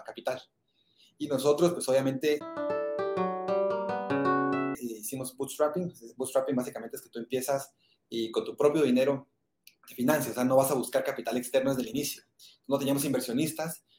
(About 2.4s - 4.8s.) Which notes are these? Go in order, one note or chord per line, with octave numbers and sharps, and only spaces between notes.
E4
D4
A4
G4
F#3
G3
A#3
B3
C#3
F#4
E5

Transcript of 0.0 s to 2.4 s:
capital. Y nosotros, pues obviamente,